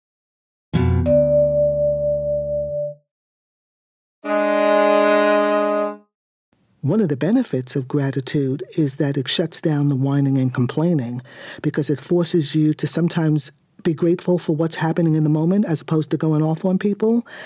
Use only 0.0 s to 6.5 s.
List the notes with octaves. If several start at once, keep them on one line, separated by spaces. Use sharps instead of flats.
F2 B2 F3
D2 D5
G#3 D4 D#5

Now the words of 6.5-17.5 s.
One of the benefits of gratitude is that it shuts down the whining and complaining because it forces you to sometimes be grateful for what's happening in the moment as opposed to going off on people.